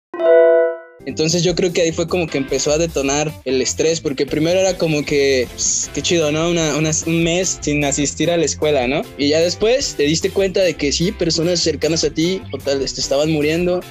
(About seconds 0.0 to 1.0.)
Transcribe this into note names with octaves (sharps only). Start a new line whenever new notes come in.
F4
E5
B4